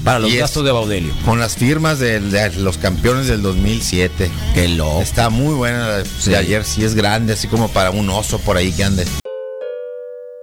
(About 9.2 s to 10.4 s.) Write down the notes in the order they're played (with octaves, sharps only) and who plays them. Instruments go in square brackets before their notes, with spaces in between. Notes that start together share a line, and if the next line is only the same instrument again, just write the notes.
[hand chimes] A4 C5
B4 D5